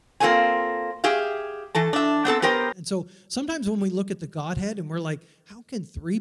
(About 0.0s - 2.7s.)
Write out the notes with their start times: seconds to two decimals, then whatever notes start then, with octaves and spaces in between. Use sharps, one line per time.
0.20 A#3 C4 F4 A4 C#5 G#5
1.04 G4 G#4 E5 F5
1.75 E3 A4 A5
1.93 D4 E5
2.25 B3 C4 A4 A5
2.42 B3 G4 A#4 C5 G5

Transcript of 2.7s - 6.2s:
And so sometimes when we look at the Godhead and we're like, how can three